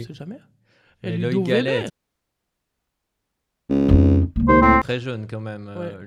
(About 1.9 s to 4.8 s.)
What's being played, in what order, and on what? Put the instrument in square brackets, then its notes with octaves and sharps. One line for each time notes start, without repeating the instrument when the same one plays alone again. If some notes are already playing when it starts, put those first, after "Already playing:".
[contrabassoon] C#2
[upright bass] F2 D#4
C#2 A#3
[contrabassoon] D#2 [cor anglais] C5
[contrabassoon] A2 [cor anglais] C4